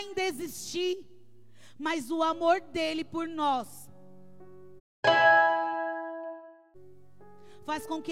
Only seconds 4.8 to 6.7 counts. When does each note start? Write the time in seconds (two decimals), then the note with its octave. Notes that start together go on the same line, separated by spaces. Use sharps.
5.04 E4 G#5